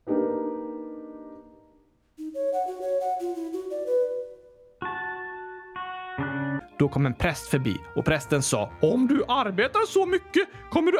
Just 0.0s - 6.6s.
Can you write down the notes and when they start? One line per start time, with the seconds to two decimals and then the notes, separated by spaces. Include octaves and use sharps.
0.07 A#3 D4 D#4 G4 B4
2.18 D#4
2.34 C#5
2.54 F#5
2.67 F#4
2.81 C#5
3.01 F#5
3.20 F4
3.35 E4
3.53 F#4
3.71 D5
3.86 B4
4.82 F#4 A5
5.76 F#4
6.18 C#3 D4 F#6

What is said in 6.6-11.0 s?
Då kom en präst förbi och prästen sa “Om du arbetar så mycket kommer du